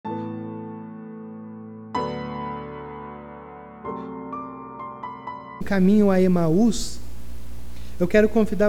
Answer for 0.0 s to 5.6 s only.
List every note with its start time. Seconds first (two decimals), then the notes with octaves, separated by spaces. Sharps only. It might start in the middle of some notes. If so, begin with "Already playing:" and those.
0.05 A2 E3 B3 A5
1.95 D2 D3 F#3 B3 B5
3.84 C2 C3 F#3 A3 C6
4.33 D6
4.79 C6
5.03 B5
5.27 B5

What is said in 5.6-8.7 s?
caminho a Emaús, eu quero convidar